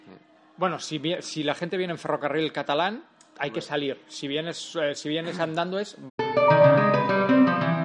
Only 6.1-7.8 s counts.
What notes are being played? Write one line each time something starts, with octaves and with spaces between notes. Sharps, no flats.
A4
D5
D#3
C#3
G#3
B4
G3
C4
F3
E3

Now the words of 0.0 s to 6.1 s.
Bueno, si, si la gente viene en ferrocarril catalán hay que salir. Si vienes, eh, si vienes andando es